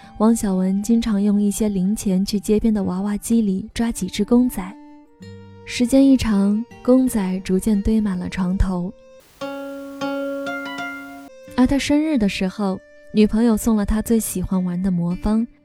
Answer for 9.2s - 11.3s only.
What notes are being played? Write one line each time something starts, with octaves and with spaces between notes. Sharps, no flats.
C#4
C#4
F5
B5
F5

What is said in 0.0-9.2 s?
王小文经常用一些零钱去街边的娃娃机里抓几只公仔。时间一长，公仔逐渐堆满了床头。